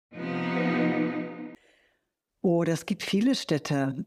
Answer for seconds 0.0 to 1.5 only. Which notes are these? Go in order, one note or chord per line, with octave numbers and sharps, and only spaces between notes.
C3 F3 B3 D#4